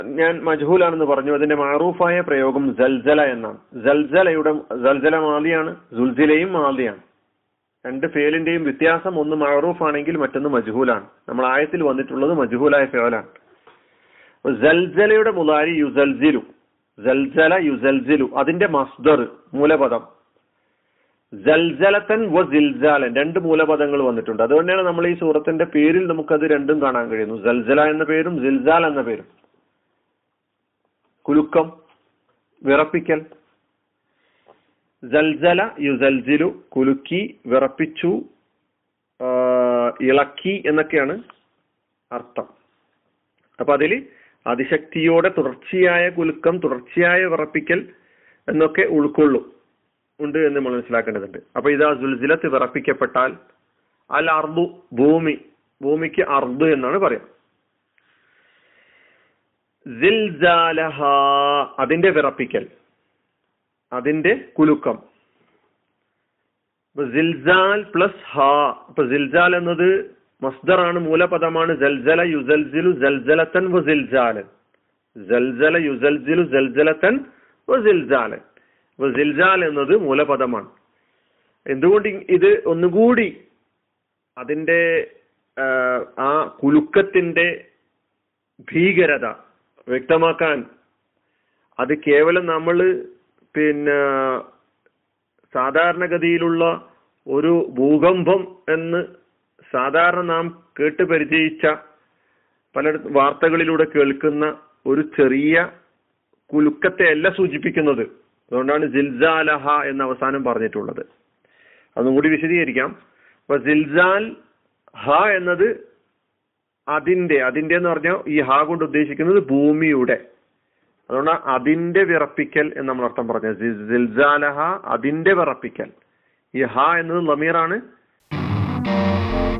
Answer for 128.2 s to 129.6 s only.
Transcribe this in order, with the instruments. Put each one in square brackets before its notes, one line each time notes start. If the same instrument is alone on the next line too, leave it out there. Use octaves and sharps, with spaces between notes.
[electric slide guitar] F#2 D3 [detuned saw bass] B2
[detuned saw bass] G#2
B3
[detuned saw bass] F#2 [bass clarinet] G3 [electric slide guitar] A3 F4 A#4
[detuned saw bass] D#1 [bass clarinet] F2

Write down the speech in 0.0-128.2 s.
ഞാൻ മജ്ഹൂലാണെന്ന് പറഞ്ഞു. അതിന്റെ മാറൂഫായ പ്രയോഗം ജൽജല എന്നാണ്. ജൽജലയുടെ ജൽജല മാലിയാണ് സുൽജിലയും മാലിയാണ്. രണ്ട് ഫേലിന്റെയും വ്യത്യാസം ഒന്ന് മാറൂഫ് ആണെങ്കിൽ മറ്റൊന്ന് മജ്ഹൂലാണ്. നമ്മൾ ആയത്തിൽ വന്നിട്ടുള്ളത് മജ്ഹൂലായ ഫേലാണ്. ജൽജലയുടെ മുലാരി യുസൽജിലു ജൽജല യുസൽജിലു അതിന്റെ മസ്ദർ മൂലപദം. ജൽജലത്തൻ വ ജിൽജാലൻ രണ്ട് മൂലപദങ്ങൾ വന്നിട്ടുണ്ട്. അതുകൊണ്ടാണ് നമ്മൾ ഈ സൂറത്തിന്റെ പേരിൽ നമുക്കത് രണ്ടും കാണാൻ കഴിയുന്നു. ജൽജല എന്ന പേരും ജിൽജാൽ എന്ന പേരും. കുലുക്കം വിറപ്പിക്കൽ. ജൽജല യുസൽജിലു കുലുക്കി വിറപ്പിച്ചു ഇളക്കി എന്നൊക്കെയാണ് അർത്ഥം. അപ്പൊ അതിൽ അതിശക്തിയോടെ തുടർച്ചയായ കുലുക്കം തുടർച്ചയായ വിറപ്പിക്കൽ എന്നൊക്കെ ഉൾക്കൊള്ളും. ഉണ്ട് എന്ന് നമ്മൾ മനസ്സിലാക്കേണ്ടതുണ്ട്. അപ്പൊ ഇതാ ജുൽസിലത്ത് വിറപ്പിക്കപ്പെട്ടാൽ അൽ അർദു ഭൂമി. ഭൂമിക്ക് അർദ് എന്നാണ് പറയാം. അതിന്റെ വിറപ്പിക്കൽ. അതിന്റെ കുലുക്കം. ജിൽസാൽ പ്ലസ് ഹ. അപ്പൊ ജിൽസാൽ എന്നത് മസ്ദറാണ് മൂലപദമാണ് ജൽജല യുസൽസിലു ജൽജലത്തൻ വ ജിൽജാലൻ ജൽജല യുസൽജിലു ജൽജലത്തൻ വ ജിൽജാലൻ എന്നത് മൂലപദമാണ്. എന്തുകൊണ്ട് ഇത് ഒന്നുകൂടി അതിന്റെ ആ കുലുക്കത്തിന്റെ ഭീകരത വ്യക്തമാക്കാൻ അത് കേവലം നമ്മൾ പിന്നെ സാധാരണഗതിയിലുള്ള ഒരു ഭൂകമ്പം എന്ന് സാധാരണ നാം കേട്ട് പരിചയിച്ച പല വാർത്തകളിലൂടെ കേൾക്കുന്ന ഒരു ചെറിയ കുലുക്കത്തെ അല്ല സൂചിപ്പിക്കുന്നത്. അതുകൊണ്ടാണ് ജിൽസാലഹ എന്ന അവസാനം പറഞ്ഞിട്ടുള്ളത്. അതും കൂടി വിശദീകരിക്കാം. അപ്പൊ ജിൽസാൽ ഹ എന്നത് അതിന്റെ അതിന്റെ എന്ന് പറഞ്ഞാൽ ഈ ഹ കൊണ്ട് ഉദ്ദേശിക്കുന്നത് ഭൂമിയുടെ. അതുകൊണ്ട് അതിന്റെ വിറപ്പിക്കൽ എന്ന് നമ്മൾ അർത്ഥം പറഞ്ഞത്. ജിൽസാലഹ അതിന്റെ വിറപ്പിക്കൽ. ഈ ഹ എന്നത് ലമീറാണ്